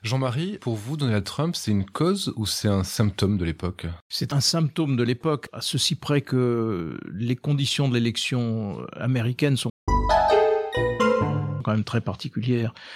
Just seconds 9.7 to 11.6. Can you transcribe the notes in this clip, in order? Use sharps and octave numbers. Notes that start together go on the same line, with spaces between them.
G1 D2 B5
D#5 E5 F#5 G#5 A5
G#4 A4 D#5 G5
A#1 B4 A#6
A3 B4 C5 C6 F6
G#2 D3